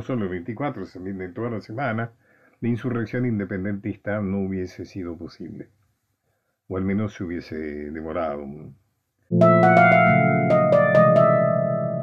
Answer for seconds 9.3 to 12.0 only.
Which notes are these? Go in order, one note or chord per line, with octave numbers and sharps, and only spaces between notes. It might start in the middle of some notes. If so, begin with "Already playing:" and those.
Already playing: A#2 F3 A3
E5
F#5
F5
E5
C#3 F#3 A3
D#5
D5
C3 E3 G#3 D#5
E5